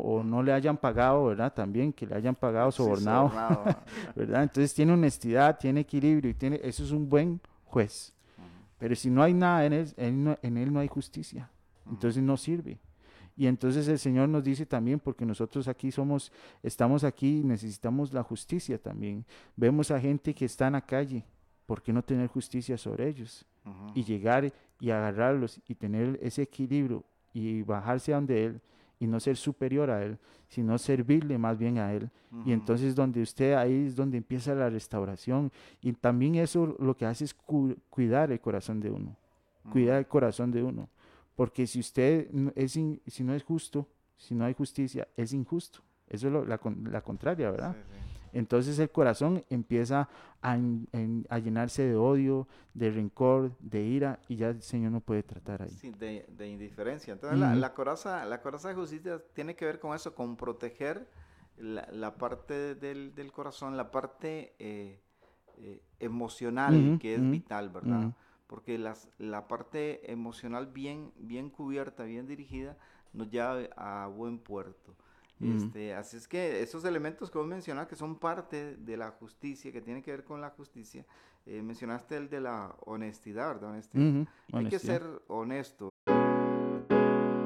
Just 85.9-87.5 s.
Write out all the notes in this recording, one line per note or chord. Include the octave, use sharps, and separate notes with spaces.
B2 G#3 C#4 G#4 B4
B2 G#3 C#4 G#4 B4